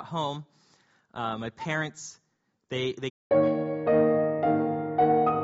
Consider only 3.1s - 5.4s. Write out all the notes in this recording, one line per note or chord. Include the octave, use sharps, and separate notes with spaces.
D#3 A#3 C#5
D#3 A#3 D#5
D#3 A#3 F5
D#3 A#3 F#5
D#6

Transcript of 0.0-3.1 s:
home, uh, my parents they they